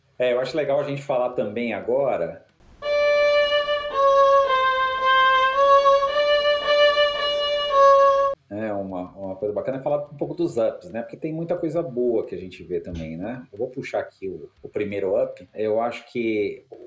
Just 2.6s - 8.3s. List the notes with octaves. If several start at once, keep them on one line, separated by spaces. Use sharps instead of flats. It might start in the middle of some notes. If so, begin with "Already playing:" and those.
D5
C#5
C5
C5
C#5
D5
D5
D5
C#5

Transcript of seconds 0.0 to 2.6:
É, eu acho legal a gente falar também agora